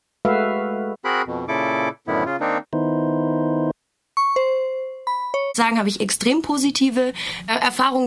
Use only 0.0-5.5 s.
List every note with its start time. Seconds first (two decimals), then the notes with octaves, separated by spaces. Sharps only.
0.25 G#3 A3 F#4 B4 E5 F5
1.05 C4 F#4 G#4 A#4 B5 F#6
1.26 F2 B2
1.48 A#2 C#3 E4 A4 D6
2.07 F#2 A2 D3 D#3 B3 E4
2.26 C#3 F4
2.40 D#3 A#3 C4 D4 D#4
2.73 D#3 B3 D#4 E4 C5
4.17 C#6
4.36 C5
5.07 B5
5.34 C#5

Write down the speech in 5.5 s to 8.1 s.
sagen, habe ich extrem positive äh, Erfahrungen